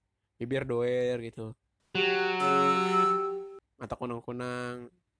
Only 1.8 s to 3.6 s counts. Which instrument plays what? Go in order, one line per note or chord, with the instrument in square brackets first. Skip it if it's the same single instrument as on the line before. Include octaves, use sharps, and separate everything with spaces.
[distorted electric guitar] F#3 [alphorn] G4
[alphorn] C#3 [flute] E6
[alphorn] G4